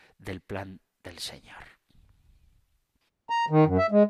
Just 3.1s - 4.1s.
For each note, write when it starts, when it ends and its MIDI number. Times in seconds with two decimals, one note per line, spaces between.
3.30 3.45 82
3.50 3.64 51
3.66 3.77 42
3.78 3.86 76
3.91 4.03 56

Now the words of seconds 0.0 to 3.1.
del plan del Señor.